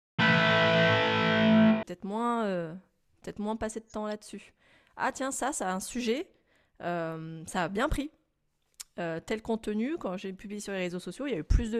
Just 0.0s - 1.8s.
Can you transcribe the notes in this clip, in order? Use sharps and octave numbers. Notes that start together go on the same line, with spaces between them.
A3 B4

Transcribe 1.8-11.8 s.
peut-être moins, euh, peut-être moins passer de temps là-dessus. Ah, tiens, ça, ça a un sujet. Euh, ça a bien pris. tel contenu, quand j'ai publié sur les réseaux sociaux, il y a eu plus de